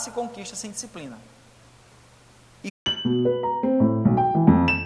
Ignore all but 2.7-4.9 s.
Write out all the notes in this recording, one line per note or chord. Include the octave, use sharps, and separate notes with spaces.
F#7
B2
B4
A#5
C4
A2
B1
G5
E3
F2
E7